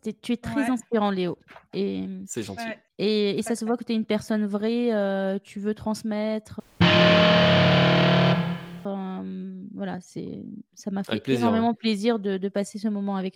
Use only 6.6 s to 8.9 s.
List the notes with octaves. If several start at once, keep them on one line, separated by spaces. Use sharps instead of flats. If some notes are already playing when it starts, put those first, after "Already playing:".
F3 D#4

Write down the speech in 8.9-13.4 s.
euh, voilà, c'est ça m'a fait plaisir, énormément plaisir de, de passer ce moment avec